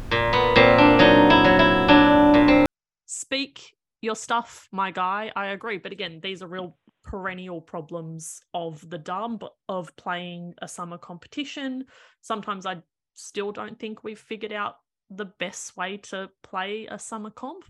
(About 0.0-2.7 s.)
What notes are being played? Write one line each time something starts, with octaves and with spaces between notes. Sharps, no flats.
A#2
B3
A#2 C4
D4
F#3 D#4
E4
F#3
E4
F#3 D4
A#2
C4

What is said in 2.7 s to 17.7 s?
Speak your stuff, my guy. I agree. But again, these are real perennial problems of the dumb of playing a summer competition. Sometimes I still don't think we've figured out the best way to play a summer comp.